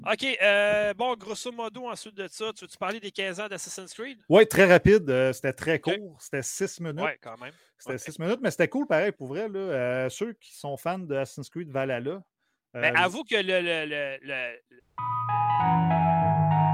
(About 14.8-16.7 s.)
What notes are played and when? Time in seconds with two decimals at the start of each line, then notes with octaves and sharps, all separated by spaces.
14.98 A#2 B5 D#6
15.29 G#5 B5
15.50 B5
15.59 F#2 E3 F#5 A#5
15.90 E5 G#5
16.20 G#2 D#3
16.51 F#5 A#5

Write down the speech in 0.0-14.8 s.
OK, euh, bon, grosso modo, ensuite de ça, tu veux-tu parler des 15 ans d'Assassin's Creed? Ouais, très rapide. euh, c'était très court. C'était 6 minutes. Ouais, quand même. C'était ok. 6 minutes, mais c'était cool pareil pour vrai. Là, Euh, ceux qui sont fans de Assassin's Creed Valhalla. Mais euh, avoue que le, le, le,